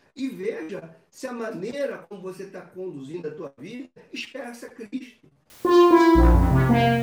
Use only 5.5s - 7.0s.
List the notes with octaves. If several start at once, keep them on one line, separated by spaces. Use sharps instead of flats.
F4
E4
A#1
F2
C3
A#3